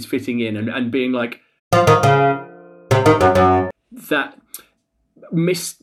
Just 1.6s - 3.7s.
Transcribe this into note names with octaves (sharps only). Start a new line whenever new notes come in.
F3
D#3
C#3
C3
D#3
F#2
F#2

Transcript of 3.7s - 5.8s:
that mis-